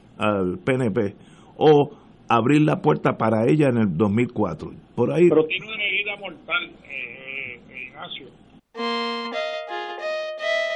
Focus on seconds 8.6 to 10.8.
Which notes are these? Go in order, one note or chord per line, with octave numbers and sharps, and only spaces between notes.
A#3 C6
D#5 F5
F4 G#4
D#5
D#5 E5